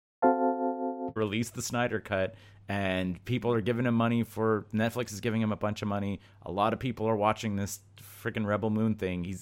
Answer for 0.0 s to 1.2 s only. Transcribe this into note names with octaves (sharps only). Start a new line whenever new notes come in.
C4 F#4 A4 C5 F5 A5